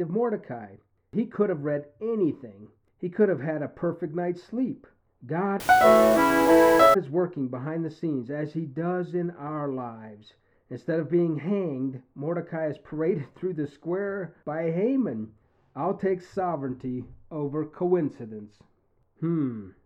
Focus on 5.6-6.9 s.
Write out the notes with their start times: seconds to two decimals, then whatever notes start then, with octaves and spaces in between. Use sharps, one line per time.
5.69 F#5
5.81 A2 E3 A3 F#4 E5
6.14 E2 E3 C#4 E4
6.46 E3 A3 E4
6.79 C#3 E5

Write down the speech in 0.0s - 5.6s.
of Mordecai. He could have read anything. He could have had a perfect night's sleep. God